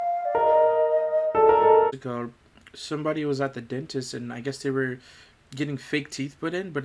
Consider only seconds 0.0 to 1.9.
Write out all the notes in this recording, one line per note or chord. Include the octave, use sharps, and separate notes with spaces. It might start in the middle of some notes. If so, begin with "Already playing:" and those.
Already playing: F5
D5
A#4 D#5
A4 D5
A#4
A4 D#5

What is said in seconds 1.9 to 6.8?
it called? Somebody was at the dentist and I guess they were getting fake teeth put in, but